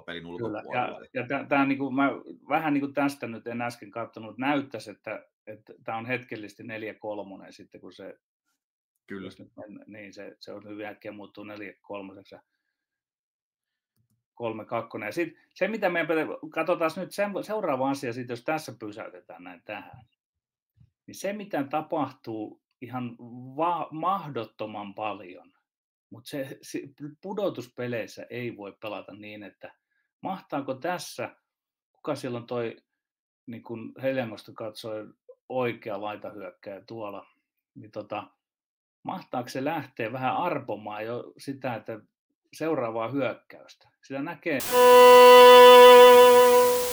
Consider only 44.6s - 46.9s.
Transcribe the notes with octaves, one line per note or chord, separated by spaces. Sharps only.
B3